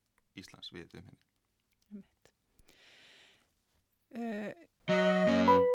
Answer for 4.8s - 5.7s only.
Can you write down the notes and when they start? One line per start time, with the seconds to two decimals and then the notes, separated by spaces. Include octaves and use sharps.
4.89 F#3 D#5
5.27 F#2 A#3 C#4
5.48 B4 B5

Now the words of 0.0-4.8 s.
Íslands við um henni uh,